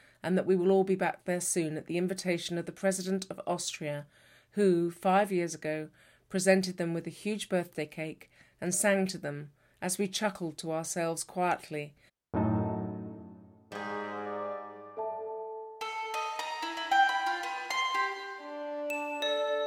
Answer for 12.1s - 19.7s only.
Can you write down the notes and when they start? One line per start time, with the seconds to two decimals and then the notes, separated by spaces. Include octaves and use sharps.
12.34 F#2 A2 F#3 D#4 A5
13.72 G#2 G3 G#4
14.26 D5
14.97 A4 E5 A5
15.81 A4
16.14 D#5
16.39 A#5
16.62 E4
16.77 E4
16.91 G5
17.09 B5
17.26 F4
17.43 B3
17.70 C6
17.94 G4
18.42 D4
18.90 E7
19.22 A4 D5